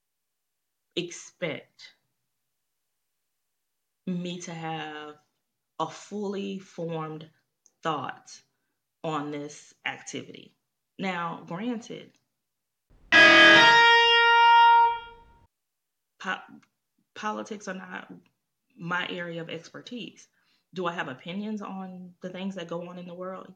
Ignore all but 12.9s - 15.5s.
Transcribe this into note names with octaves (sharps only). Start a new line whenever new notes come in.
E4 D#5
A#4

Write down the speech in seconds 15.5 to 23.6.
po- politics are not my area of expertise. Do I have opinions on the things that go on in the world?